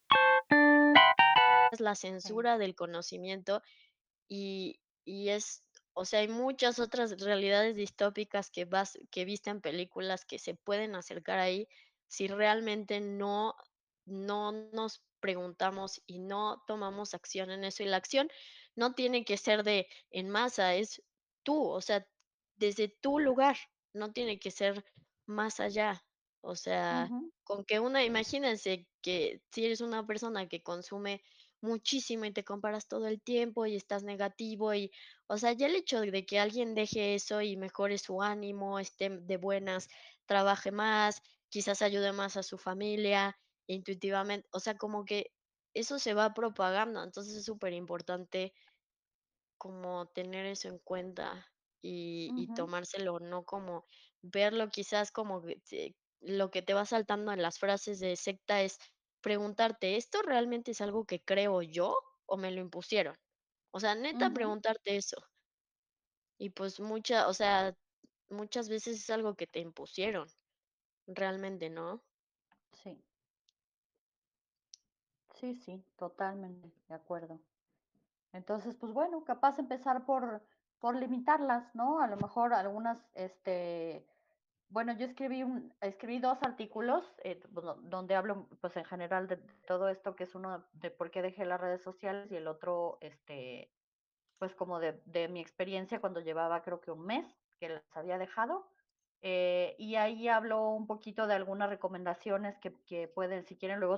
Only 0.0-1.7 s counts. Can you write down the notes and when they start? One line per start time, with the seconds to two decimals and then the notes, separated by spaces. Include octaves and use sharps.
0.12 C5 A5 C#6
0.51 D4 D5
0.95 E5 F#5 G5 B5 C6
1.19 G5 A#5
1.36 B4 F#5 A5 B5